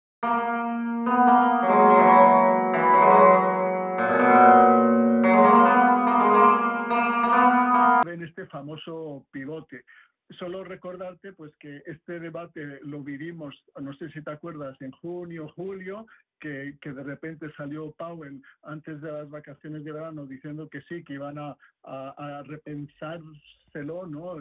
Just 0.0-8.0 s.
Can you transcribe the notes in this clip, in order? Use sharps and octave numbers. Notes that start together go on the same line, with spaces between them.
A#3
B3
A#3
F#3
G#3
F#3
E3
F#3
E3
F#3
G#3
F#3
A#2
B2
B2
A#2
A#2
F#3
G#3
A#3
A#3
B3
A#3
G#3
A#3
A#3
A#3
B3
A#3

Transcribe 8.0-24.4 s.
ven este famoso pivote. Solo recordarte pues que este debate lo vivimos, no sé si te acuerdas, en junio, julio, que, de repente salió Powell antes de las vacaciones de verano diciendo que sí, que iban a, a, repensárselo, ¿no?